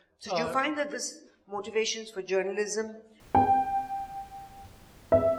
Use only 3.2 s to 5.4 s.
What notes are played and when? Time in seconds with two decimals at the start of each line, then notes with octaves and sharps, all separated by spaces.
3.35 G5
5.12 E5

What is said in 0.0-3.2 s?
So do you uh, find that this motivations for journalism,